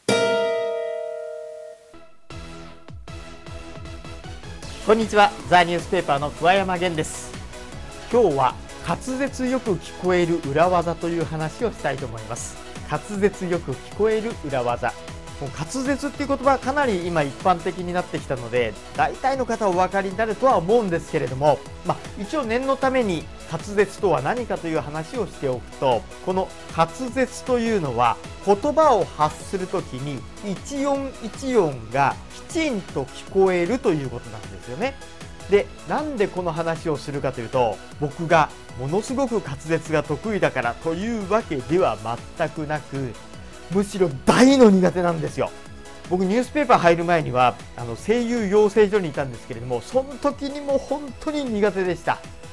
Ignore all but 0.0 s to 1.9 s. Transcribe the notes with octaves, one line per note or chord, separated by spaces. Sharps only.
A#4 D#5 E5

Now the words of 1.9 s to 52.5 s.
こんにちは。ザニュースペーパーの桑山源です。今日は滑舌よく聞こえる裏技という話をしたいと思います。滑舌よく聞こえる裏技。もう滑舌っていう言葉はかなり今一般的になってきたので大体の方お分かりになるとは思うんですけれども、まあ、一応念のために滑舌とは何かという話をしておくとこの滑舌というのは言葉を発する時に一音一音がきちんと聞こえるということなんですよね。でなんでこの話をするかというと僕がものすごく滑舌が得意だからというわけでは全くなくむしろ大の苦手なんですよ僕ニュースペーパー入る前にはあの声優養成所にいたんですけれどもその時にも本当に苦手でした、